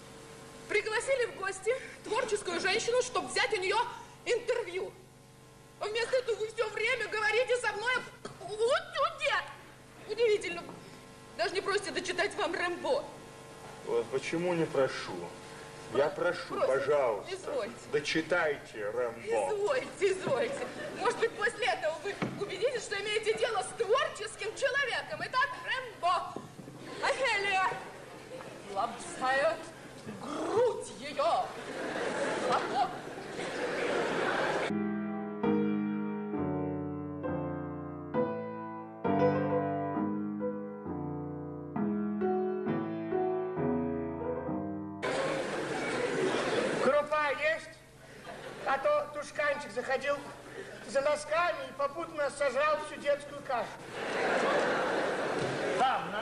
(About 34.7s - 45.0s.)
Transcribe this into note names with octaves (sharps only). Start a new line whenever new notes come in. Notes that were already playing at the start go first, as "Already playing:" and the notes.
Already playing: G#2 E3 G4
G#2 D#3 A#4
F#2 D3
F2 D3 C5
A2 E3 B4
G2 D3 A#4
B4
C5
B4
G#2 D#3
B4
F2 D3
G#2 E3
F#4
A2 E3
F#4
E2 C#3 E3
A#4
B4
C5
G2 D#3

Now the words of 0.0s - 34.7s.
пригласили в гости творческую женщину, чтобы взять у нее интервью. А вместо этого вы все время говорите со мной о утюге. Удивительно. Даже не просите дочитать вам Рэмбо. Вот почему не прошу? Я прошу, Просим, пожалуйста, извольте. дочитайте Рэмбо. Извольте, извольте. Может быть, после этого вы убедитесь, что имеете дело с творческим человеком. Итак, Рэмбо. Ахелия лобзает грудь ее. Хлопок.